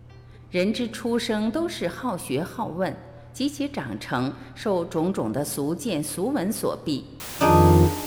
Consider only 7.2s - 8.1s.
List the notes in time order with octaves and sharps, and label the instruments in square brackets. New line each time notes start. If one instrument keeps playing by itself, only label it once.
[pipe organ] F2 D#3 F3 [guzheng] D4 D#4 G#4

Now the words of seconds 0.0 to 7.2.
人之出生都是好学好问，及其长成，受种种的俗见俗闻所蔽，